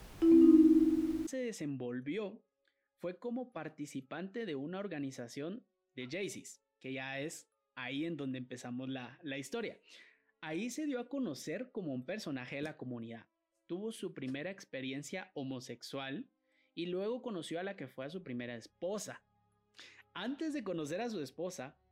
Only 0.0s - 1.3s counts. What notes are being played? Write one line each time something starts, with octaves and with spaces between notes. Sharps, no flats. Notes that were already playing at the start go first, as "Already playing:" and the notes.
E4
C4
D#4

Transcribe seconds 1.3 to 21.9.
se desenvolvió fue como participante de una organización de Jaycees, que ya es ahí en donde empezamos la, la historia. Ahí se dio a conocer como un personaje de la comunidad. Tuvo su primera experiencia homosexual y luego conoció a la que fue a su primera esposa, antes de conocer a su esposa,